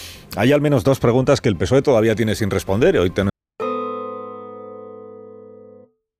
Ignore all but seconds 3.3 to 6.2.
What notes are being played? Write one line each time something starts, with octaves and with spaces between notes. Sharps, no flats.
G#2 B3 A4 C5 D#6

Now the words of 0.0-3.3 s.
hay al menos dos preguntas que el PSOE todavía tiene sin responder y hoy tiene